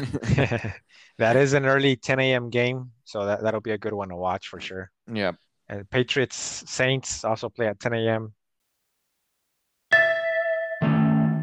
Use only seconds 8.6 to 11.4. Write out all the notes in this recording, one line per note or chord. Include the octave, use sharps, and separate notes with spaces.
E5 A6
D#3 A3 C#4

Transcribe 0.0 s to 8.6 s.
that is an early 10 a.m. game, so that that'll be a good one to watch for sure. Yeah. And Patriots Saints also play at 10 a.m.